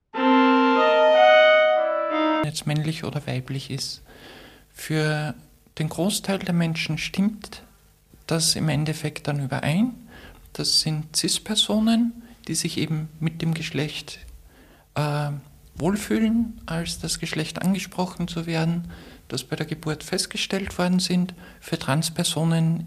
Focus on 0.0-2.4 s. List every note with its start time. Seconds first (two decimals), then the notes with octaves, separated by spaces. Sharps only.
0.15 C4 A#4 A5
0.77 D#5 D#6
1.14 F#5
1.76 E4 D5
2.10 D#4 F5